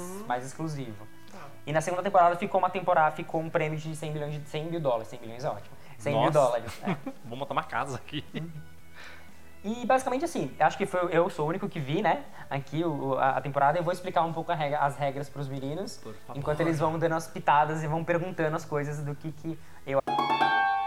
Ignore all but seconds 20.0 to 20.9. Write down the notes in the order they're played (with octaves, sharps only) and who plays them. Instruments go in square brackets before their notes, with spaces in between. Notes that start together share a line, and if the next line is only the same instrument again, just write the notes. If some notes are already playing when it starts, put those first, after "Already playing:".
[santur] G#5
C#6
A5
G5